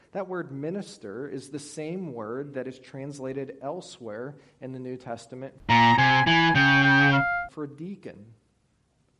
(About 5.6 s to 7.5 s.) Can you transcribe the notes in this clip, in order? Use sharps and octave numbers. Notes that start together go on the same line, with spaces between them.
A#2 A#5
C3 G#5
E3 G#5
C#3 G5
G5
F5